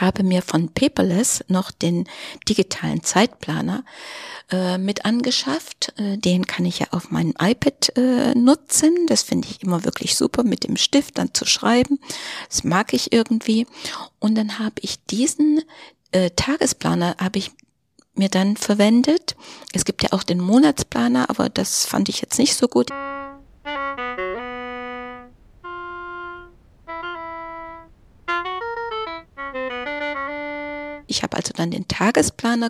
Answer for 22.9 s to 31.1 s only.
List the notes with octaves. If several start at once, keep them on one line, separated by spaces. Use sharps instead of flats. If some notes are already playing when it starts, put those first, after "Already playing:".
Already playing: C#4
D4
C#4
B3
F#3
A#3
B3
F4
E4
F4
E4
F4
F#4
A#4
A#4
A4
E4
C#4
C4
B3
D4
D4
C#4
D4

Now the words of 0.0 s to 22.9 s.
habe mir von Paperless noch den digitalen Zeitplaner äh, mit angeschafft. Äh, den kann ich ja auf meinem iPad äh, nutzen. Das finde ich immer wirklich super, mit dem Stift dann zu schreiben. Das mag ich irgendwie. Und dann habe ich diesen äh, Tagesplaner, habe ich mir dann verwendet. Es gibt ja auch den Monatsplaner, aber das fand ich jetzt nicht so gut.